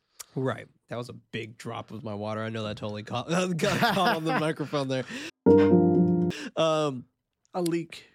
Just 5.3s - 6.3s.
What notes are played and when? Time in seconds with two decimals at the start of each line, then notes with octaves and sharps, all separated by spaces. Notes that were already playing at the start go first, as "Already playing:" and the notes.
5.46 G2 A#4
5.71 F3
5.95 F3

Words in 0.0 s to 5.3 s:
Right. That was a big drop of my water. I know that totally caught, got caught on the microphone there.